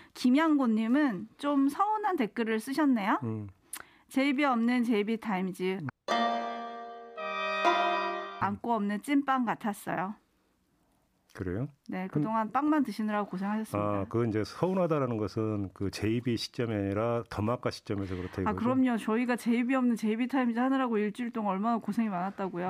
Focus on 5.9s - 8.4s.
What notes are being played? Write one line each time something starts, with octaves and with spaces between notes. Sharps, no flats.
A#3 G4 D5
G3 D#5 D6
F4 F5 B5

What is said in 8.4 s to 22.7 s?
앙꼬 없는 찐빵 같았어요. 그래요? 네, 그동안 빵만 드시느라고 고생하셨습니다. 아, 그 이제 서운하다라는 것은 그 JB 시점이 아니라 더마카 시점에서 그렇다 이거죠. 아, 그럼요. 저희가 JB 없는 JB 타임즈 하느라고 일주일 동안 얼마나 고생이 많았다고요.